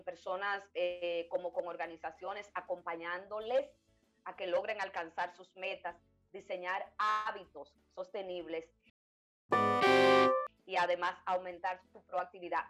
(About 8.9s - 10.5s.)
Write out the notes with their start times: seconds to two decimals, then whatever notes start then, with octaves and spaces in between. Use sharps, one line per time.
9.52 G#2 B3 D5
9.82 C4 F#4 G4 C5